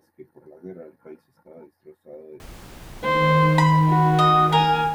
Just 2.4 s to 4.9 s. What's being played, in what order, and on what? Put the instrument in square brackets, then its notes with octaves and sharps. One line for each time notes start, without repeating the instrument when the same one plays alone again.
[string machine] D#3 [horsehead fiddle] C5
[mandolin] B5
[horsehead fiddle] F#4
[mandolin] D#5
[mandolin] A#4 [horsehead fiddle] G#5